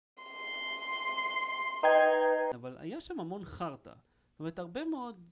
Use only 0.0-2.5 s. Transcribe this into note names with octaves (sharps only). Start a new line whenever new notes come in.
C6
D#4 B4 D#5 G5 G#6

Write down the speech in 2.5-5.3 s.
אבל היה שם המון חרטא. זאת אומרת, הרבה מאוד